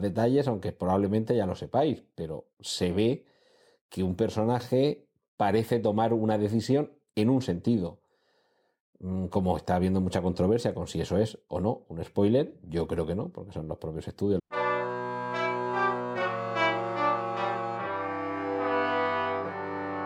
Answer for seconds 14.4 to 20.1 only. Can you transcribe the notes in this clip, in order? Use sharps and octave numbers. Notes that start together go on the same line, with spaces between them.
B2 F#3 D4
E4
G4
A#2 F#3 F#4
E4
D4
G3
G2 E3 G3
B3
G2 D3 F#3